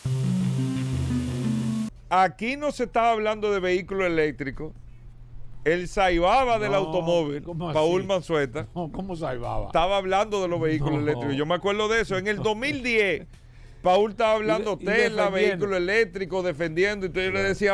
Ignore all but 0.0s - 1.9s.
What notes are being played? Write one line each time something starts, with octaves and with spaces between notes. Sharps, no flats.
C3
F#3
C3
C4
C3
E2
B3
C3
A3
A3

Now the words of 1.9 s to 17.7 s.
aquí no se estaba hablando de vehículos eléctricos, el Saibaba del No, automóvil, ¿cómo así? Paul Manzueta, No, ¿Cómo salvaba? estaba hablando de los vehículos No. eléctricos. Yo me acuerdo de eso. En el 2010, Paul estaba hablando Y de- y vehículo eléctrico, defendiendo. Entonces yo le decía